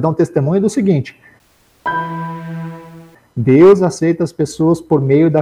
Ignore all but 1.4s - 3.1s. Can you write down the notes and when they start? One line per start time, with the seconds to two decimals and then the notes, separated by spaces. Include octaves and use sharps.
1.86 E3 B5 G6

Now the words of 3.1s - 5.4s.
Deus aceita as pessoas por meio da